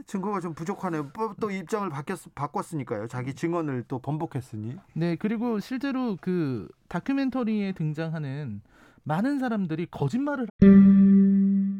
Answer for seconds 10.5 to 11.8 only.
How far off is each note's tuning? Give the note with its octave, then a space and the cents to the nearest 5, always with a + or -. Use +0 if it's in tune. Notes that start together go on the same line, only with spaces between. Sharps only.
G3 +0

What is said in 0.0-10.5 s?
증거가 좀 부족하네요. 또 입장을 바뀌었, 바꿨으니까요. 자기 증언을 또 번복했으니. 네, 그리고 실제로 그 다큐멘터리에 등장하는 많은 사람들이 거짓말을